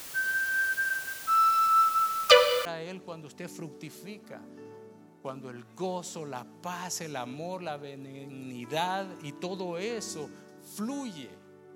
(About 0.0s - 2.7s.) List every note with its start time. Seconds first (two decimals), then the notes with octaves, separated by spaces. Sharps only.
0.15 G6
1.27 E6
2.30 B4 D5 D6